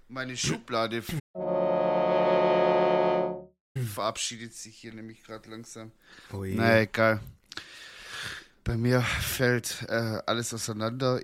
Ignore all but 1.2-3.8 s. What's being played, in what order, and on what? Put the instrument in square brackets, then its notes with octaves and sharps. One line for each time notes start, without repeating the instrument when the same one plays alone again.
[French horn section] D2 F3 F#3 C#5 D#5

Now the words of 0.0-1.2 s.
Meine Schublade